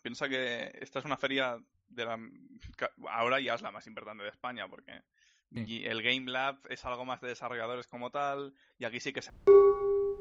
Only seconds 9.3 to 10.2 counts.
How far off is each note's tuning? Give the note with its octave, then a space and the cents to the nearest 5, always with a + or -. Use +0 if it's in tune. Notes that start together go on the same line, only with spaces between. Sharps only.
G4 +35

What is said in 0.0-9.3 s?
Piensa que esta es una feria de la... Ahora ya es la más importante de España, porque el Game Lab es algo más de desarrolladores como tal, y aquí sí que se